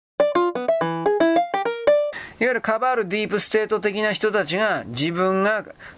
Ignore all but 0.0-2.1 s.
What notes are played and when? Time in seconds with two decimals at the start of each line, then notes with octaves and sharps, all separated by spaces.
0.20 D5
0.35 F4
0.55 B3
0.68 E5
0.81 E3
1.06 G#4
1.20 E4
1.36 F5
1.54 G4
1.65 A#4
1.87 D5